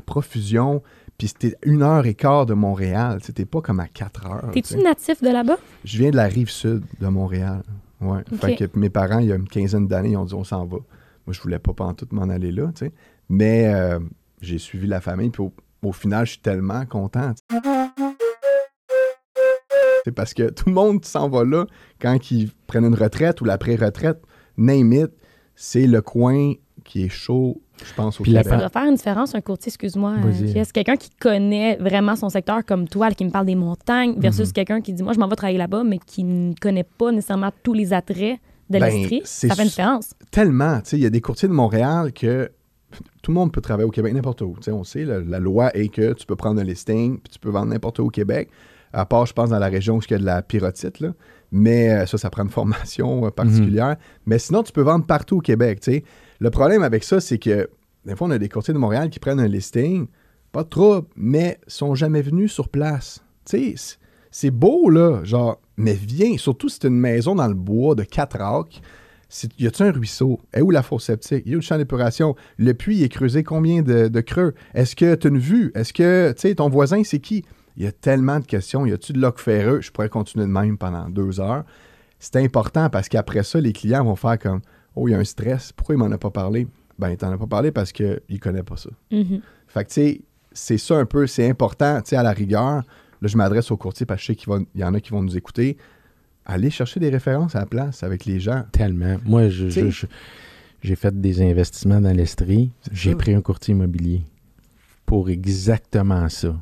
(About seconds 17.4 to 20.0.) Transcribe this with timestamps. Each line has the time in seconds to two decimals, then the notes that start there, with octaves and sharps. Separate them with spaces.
17.50 A#3
17.64 C#4
17.74 C4
17.97 C#4
18.20 A#4
18.44 C#5
18.90 C5
19.37 C5
19.72 C#5
19.83 C5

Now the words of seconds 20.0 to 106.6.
sais, parce que tout le monde s'en va là quand ils prennent une retraite ou la pré-retraite, name it, c'est le coin qui est chaud, je pense, au Puis la Québec. Ça doit faire une différence, un courtier, excuse-moi. Euh, JS. quelqu'un qui connaît vraiment son secteur comme toi, qui me parle des montagnes, versus Mhm. quelqu'un qui dit Moi, je m'en vais travailler là-bas, mais qui ne connaît pas nécessairement tous les attraits de Ben, l'Estrie. c'est Ça fait une différence. tellement. Tu sais, il y a des courtiers de Montréal que tout le monde peut travailler au Québec n'importe où. Tu sais, on sait, la, la loi est que tu peux prendre un listing puis tu peux vendre n'importe où au Québec. À part, je pense, dans la région où il y a de la pyrotite. Là. Mais euh, ça, ça prend une formation euh, particulière. Mais sinon, tu peux vendre partout au Québec. tu sais. Le problème avec ça, c'est que des fois, on a des courtiers de Montréal qui prennent un listing, pas de trouble, mais sont jamais venus sur place. Tu sais, c'est- beau, là, genre, mais viens, surtout si c'est une maison dans le bois de quatre c'est- y a-tu un ruisseau? Est où la fosse septique? Y a où le champ d'épuration? Le puits est creusé combien de, de creux? Est-ce que tu as une vue? Est-ce que, tu sais, ton voisin, c'est qui? Il y a tellement de questions. Y a-tu de loc ferreux? Je pourrais continuer de même pendant deux heures. C'est important parce qu'après ça, les clients vont faire comme Oh, il y a un stress. Pourquoi il m'en a pas parlé? Ben, il t'en a pas parlé parce qu'il ne connaît pas ça. Mhm. Fait que, tu sais, c'est ça un peu, c'est important, tu sais, à la rigueur. Là, je m'adresse aux courtiers parce que je sais qu'il y en a qui vont nous écouter. Allez chercher des références à la place avec les gens. Tellement. Moi, je- j'ai fait des investissements dans l'Estrie. J'ai pris un courtier immobilier pour exactement ça.